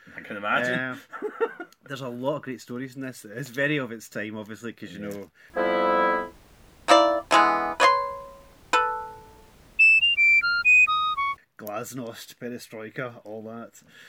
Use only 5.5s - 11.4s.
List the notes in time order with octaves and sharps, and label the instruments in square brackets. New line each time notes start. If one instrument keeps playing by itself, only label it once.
[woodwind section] F2 F3 G3 B3 E4
[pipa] D#3 A#3 E4 D5
D3 E3 G#3 B3
B4 C#5 D5 C6
A4 B4
[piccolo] E7
F7
D7
F6
D#7
D#6
C#6